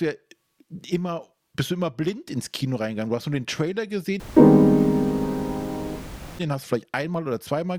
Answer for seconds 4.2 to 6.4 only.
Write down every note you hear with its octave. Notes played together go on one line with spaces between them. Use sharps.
D#3 G3 G#3 B3 C4 D#4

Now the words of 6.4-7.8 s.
den hast du vielleicht einmal oder zweimal